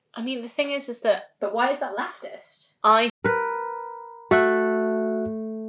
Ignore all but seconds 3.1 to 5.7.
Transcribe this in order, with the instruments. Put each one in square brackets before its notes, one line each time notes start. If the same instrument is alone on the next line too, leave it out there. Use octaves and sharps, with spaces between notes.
[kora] A#4 B4
[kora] A3 [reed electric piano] F#4 E5 F#6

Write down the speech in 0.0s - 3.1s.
I mean, the thing is, is that But why is that leftist? I